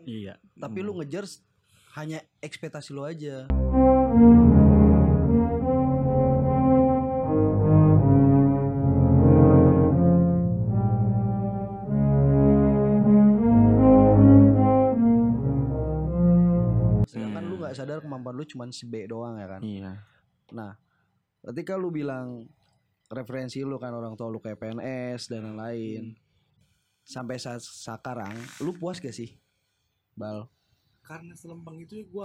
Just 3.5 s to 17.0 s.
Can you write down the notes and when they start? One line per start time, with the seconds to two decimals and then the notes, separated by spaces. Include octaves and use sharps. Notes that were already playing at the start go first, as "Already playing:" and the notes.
Already playing: C2 C3
3.73 C4
4.10 F1 D#2 C#3 A#3
4.50 G#3
5.27 A#3
5.66 F1 D#2 C#3 C4
6.04 C4
6.43 C4
7.22 G#1 G2 D#3
7.60 D#3
7.98 C#3
8.75 F1 F2 C#3
9.14 D#3
9.93 F3
10.30 A#1 G#2
10.70 G3
11.09 G3
11.86 C#2 C#3 G#3
12.25 G#3
13.03 G#3
13.41 G#1 G#2 A#3
13.80 C4
14.18 C#4
14.57 C4
14.95 C2 A#2 A#3
15.35 C#3
15.74 D#3
16.12 F3
16.51 A#1 G#2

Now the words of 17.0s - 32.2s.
Sedangkan Hmm. lu nggak sadar kemampuan lu cuma si B doang ya kan. Iya. Nah, ketika lu bilang referensi lu kan orang tua lu kayak PNS dan lain-lain. Sampai saat sekarang, lu puas gak sih? Bal. karena selempang itu ya gue